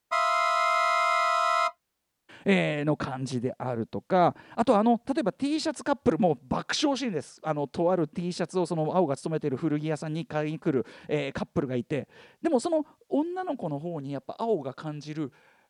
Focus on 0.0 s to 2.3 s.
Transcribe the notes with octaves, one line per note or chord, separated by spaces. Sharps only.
E5 F5 B5 C6 D#6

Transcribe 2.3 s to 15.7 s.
えー、の感じであるとか。あとあの例えば T シャツカップルも爆笑シーンです。あのとある T シャツをその青が勤めている古着屋さんに買いに来る、えー、カップルがいて。でもその女の子の方にやっぱ青が感じる